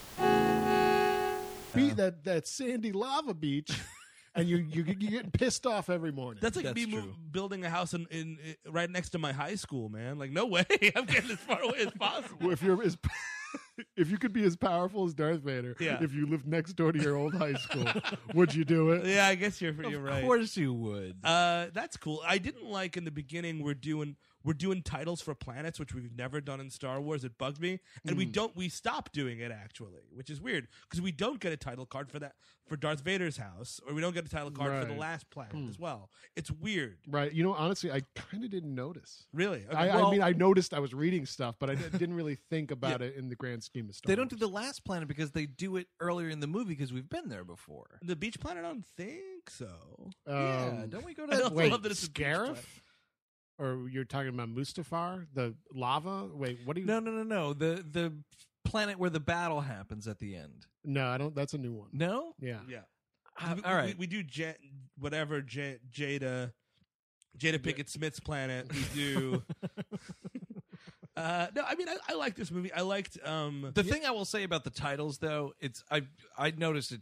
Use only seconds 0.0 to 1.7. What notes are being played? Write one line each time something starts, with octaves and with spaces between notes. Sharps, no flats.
E2 C#3 E3 A3 F#4 G#4
F#4 G#4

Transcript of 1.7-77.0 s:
beach, that that sandy lava beach, and you you you're getting pissed off every morning. That's like That's me true. move, building a house in, in, in right next to my high school, man. Like, no way, I'm getting as far away as possible. If you're as if you could be as powerful as Darth Vader, Yeah. if you lived next door to your old high school, would you do it? Yeah, I guess you're you're of right. course you would. Uh, that's cool. I didn't like in the beginning we're doing we're doing titles for planets, which we've never done in Star Wars. It bugged me, and we don't we stopped doing it actually, which is weird because we don't get a title card for that for Darth Vader's house, or we don't get a title card for the last planet as well. It's weird, Right. You know, honestly, I kind of didn't notice. really. Okay, I, I mean, I noticed I was reading stuff, but I didn't really think about it in the grand scheme of Star they don't do Wars. the last planet because they do it earlier in the movie because we've been there before. the beach planet. I don't think so. yeah, Um, don't we go I to? don't wait, love that it's a beach planet. Scarif? Or you're talking about Mustafar, the lava? Wait, what do you? No, no, no, no. The the planet where the battle happens at the end. no, I don't. That's a new one. No. Yeah, Yeah. Uh, we, all right. we, we do J- whatever J- Jada Jada Pinkett Smith's planet. We do. uh, no, I mean I, I like this movie. I liked. Um, The thing I will say about the titles, though, it's I I noticed it